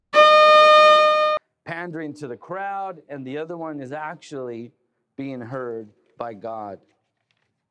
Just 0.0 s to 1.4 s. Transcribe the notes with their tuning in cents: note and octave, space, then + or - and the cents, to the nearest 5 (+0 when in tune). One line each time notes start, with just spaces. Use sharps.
D#5 -30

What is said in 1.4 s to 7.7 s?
pandering to the crowd, and the other one is actually being heard by God.